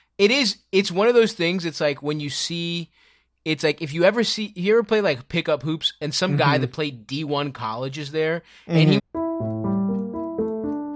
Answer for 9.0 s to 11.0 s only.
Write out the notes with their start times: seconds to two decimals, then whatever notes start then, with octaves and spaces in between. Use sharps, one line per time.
9.14 E4
9.40 A2
9.64 G3
9.89 A#3
10.13 E4
10.38 A3
10.64 D4